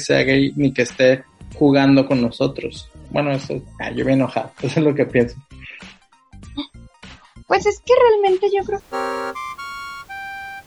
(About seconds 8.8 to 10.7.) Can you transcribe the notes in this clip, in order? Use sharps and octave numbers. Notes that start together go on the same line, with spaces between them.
C4 G4 A#4 C#5 F6
C6 D6
C#6 F6
G5